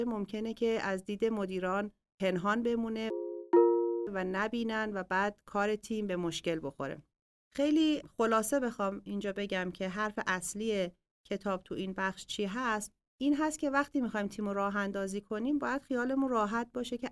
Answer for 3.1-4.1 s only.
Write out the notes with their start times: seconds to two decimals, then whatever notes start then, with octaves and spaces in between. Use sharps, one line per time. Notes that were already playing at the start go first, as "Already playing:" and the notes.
Already playing: F4 G#4 C5
3.53 F4 A#4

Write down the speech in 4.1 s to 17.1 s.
و نبینن و بعد کار تیم به مشکل بخوره. خیلی خلاصه بخوام اینجا بگم که حرف اصلی کتاب تو این بخش چی هست؟ این هست که وقتی می‌خوایم تیم رو راه اندازی کنیم باید خیالمون راحت باشه که